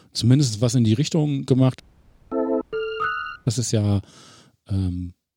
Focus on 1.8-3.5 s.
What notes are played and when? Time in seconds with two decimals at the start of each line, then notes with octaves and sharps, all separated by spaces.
2.32 C4 E4 A4
2.73 A4 F6
3.00 D#6 E6 F#6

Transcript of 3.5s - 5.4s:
Das ist ja ähm,